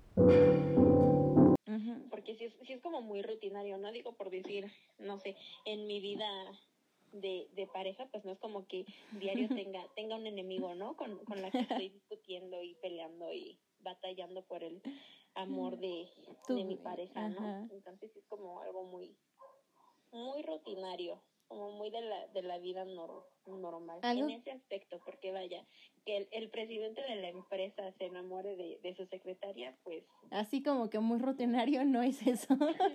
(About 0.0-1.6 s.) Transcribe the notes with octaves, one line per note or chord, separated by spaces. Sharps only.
F#2 D3 F#3 C4 E4 B4
F#2 D3 F#3 C4 E4
D3 F#3 C4 E4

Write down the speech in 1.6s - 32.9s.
Porque si es, si es como muy rutinario, no digo por decir, no sé, en mi vida de, de pareja, pues no es como que diario tenga, tenga un enemigo, ¿no? Con, con la que estoy discutiendo y peleando y batallando por el amor de, de mi pareja, ¿no? Entonces es como algo muy, muy rutinario como muy de la, de la vida normal en ese aspecto, porque vaya, que el, el, presidente de la empresa se enamore de, de su secretaria, pues... Así como que muy rutinario no es eso.